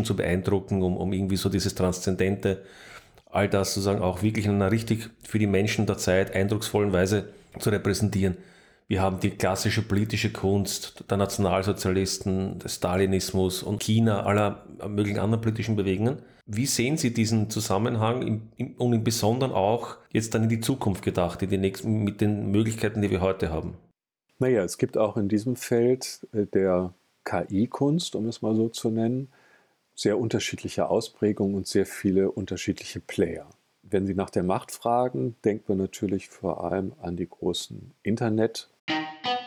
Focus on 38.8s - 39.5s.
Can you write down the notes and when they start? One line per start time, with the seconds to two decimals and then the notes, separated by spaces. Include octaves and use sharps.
38.90 D#3
39.26 B3